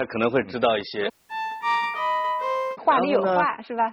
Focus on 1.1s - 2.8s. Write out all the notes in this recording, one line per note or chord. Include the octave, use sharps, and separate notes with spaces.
A5
A#5 D6
D#5 B5
C5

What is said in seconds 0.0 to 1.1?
他可能会知道一些。